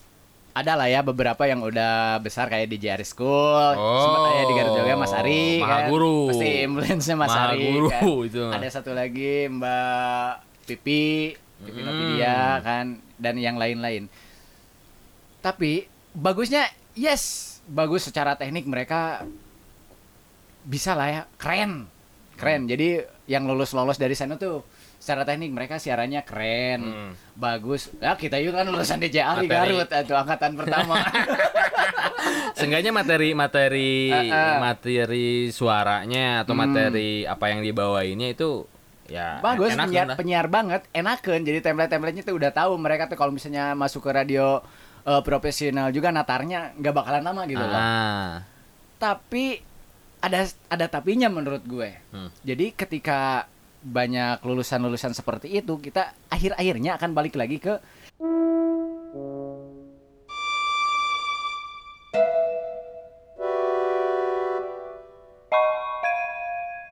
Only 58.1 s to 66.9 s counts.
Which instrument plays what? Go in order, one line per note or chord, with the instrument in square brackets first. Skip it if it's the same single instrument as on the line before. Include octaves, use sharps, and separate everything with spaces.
[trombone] E4
C#3
[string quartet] D6
[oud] B4 E5 F5
[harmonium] F#4 G4 B4 D5 E5
[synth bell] D#5 F#5 B5 C#6
F5 G#6 D#7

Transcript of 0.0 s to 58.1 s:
ada lah ya beberapa yang udah besar kayak di JR School, Oh, sempat ya di Garut juga Mas Ari Maha kan. Guru. Pasti influence-nya Mas Maha Ari Guru kan. itu. Ada satu lagi Mbak Pipi, Pipi Hmm. Kan dan yang lain-lain. Tapi bagusnya yes, bagus secara teknik mereka bisa lah ya, keren. Keren. Jadi yang lulus-lolos dari sana tuh secara teknik mereka siarannya keren, Hmm. bagus. Ya kita juga kan lulusan Materi. Garut atau angkatan pertama. Seenggaknya materi materi Ah, ah. materi suaranya atau Hmm. materi apa yang dibawainnya itu ya bagus enak penyiar, penyiar banget, enakan. Jadi template-templatenya tuh udah tahu mereka tuh kalau misalnya masuk ke radio eh, profesional juga natarnya nggak bakalan lama gitu loh. Ah. Tapi ada ada tapinya menurut gue. Hmm. Jadi ketika banyak lulusan-lulusan seperti itu, kita akhir-akhirnya akan balik lagi ke